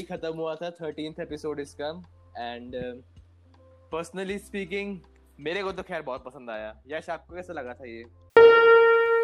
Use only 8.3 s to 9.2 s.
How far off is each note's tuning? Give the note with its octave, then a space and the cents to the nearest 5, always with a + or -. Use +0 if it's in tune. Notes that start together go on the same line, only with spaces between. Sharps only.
A#4 -25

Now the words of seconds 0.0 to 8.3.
ही खत्म हुआ था थर्टींथ एपिसोड इसका। एंड पर्सनली स्पीकिंग मेरे को तो खैर बहुत पसंद आया। यश आपको कैसा लगा था ये?